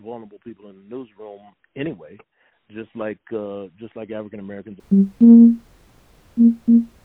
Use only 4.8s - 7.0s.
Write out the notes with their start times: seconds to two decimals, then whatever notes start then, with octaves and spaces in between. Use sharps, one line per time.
4.92 G3
5.21 A#3
6.39 A#3
6.68 A#3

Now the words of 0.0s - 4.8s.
vulnerable people in the newsroom anyway, just like uh, just like African Americans